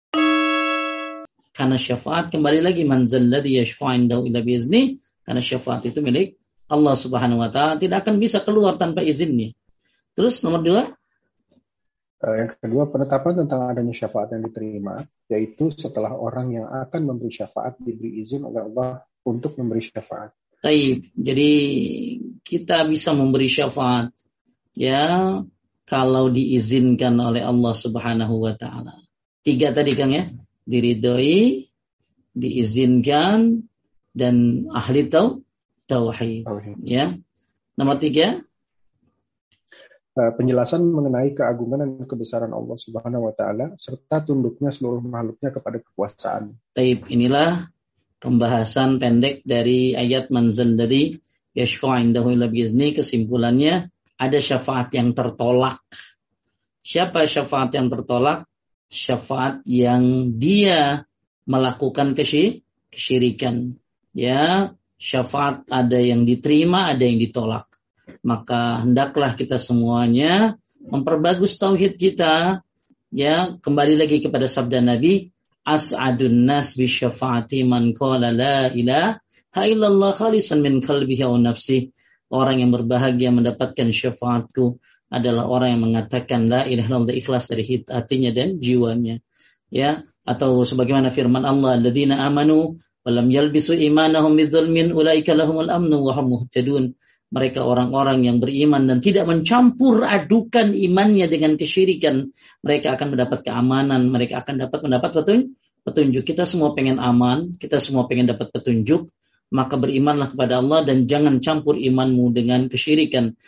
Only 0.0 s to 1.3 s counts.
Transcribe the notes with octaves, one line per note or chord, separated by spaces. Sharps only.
D#4 C#5 E5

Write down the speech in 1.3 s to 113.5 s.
karena syafaat kembali lagi manzalladhi yashfa'indahu illa biizni, karena syafaat itu milik Allah Subhanahu wa taala tidak akan bisa keluar tanpa izinnya. Terus nomor dua, Eh, yang kedua, penetapan tentang adanya syafaat yang diterima, yaitu setelah orang yang akan memberi syafaat diberi izin oleh Allah untuk memberi syafaat. Taib. Jadi kita bisa memberi syafaat ya kalau diizinkan oleh Allah Subhanahu wa taala. Tiga tadi Kang ya, diridhoi, diizinkan dan ahli tau tauhid. Ya. Nomor tiga, Eh, penjelasan mengenai keagungan dan kebesaran Allah Subhanahu wa taala serta tunduknya seluruh makhluknya kepada kekuasaan. Taib inilah pembahasan pendek dari ayat manzal dari yashfa'indahu ila biizni kesimpulannya ada syafaat yang tertolak. Siapa syafaat yang tertolak? Syafaat yang dia melakukan kesyirikan. Ya, syafaat ada yang diterima, ada yang ditolak. Maka hendaklah kita semuanya memperbagus tauhid kita. Ya kembali lagi kepada sabda Nabi as'adun nas bi syafaati man qala la ilaha illallah khalisan min qalbihi wa nafsi orang yang berbahagia mendapatkan syafaatku adalah orang yang mengatakan la ilaha illallah ikhlas dari hatinya dan jiwanya. Ya atau sebagaimana firman Allah alladzina amanu walam yalbisu imanahum bidzulmin ulaika lahumul amnu wa hum muhtadun. Mereka orang-orang yang beriman dan tidak mencampur adukan imannya dengan kesyirikan, mereka akan mendapat keamanan, mereka akan dapat mendapat petunjuk. Kita semua pengen aman, kita semua pengen dapat petunjuk, maka berimanlah kepada Allah dan jangan campur imanmu dengan kesyirikan.